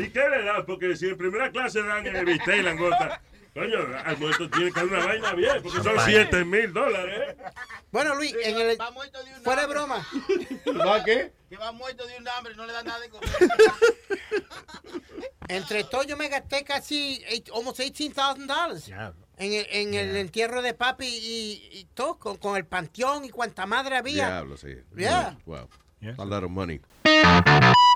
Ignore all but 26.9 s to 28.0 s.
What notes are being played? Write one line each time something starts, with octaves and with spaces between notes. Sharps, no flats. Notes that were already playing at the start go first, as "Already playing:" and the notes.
D#4
F2
D2
B1
B5